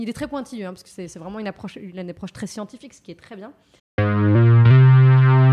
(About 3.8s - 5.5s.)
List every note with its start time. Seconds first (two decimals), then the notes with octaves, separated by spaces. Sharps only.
3.98 G#2
4.35 A#2
4.65 A#2
4.70 C3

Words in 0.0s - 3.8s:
Il est très pointilleux, hein, parce que c'est c'est vraiment une approche, une approche très scientifique, ce qui est très bien.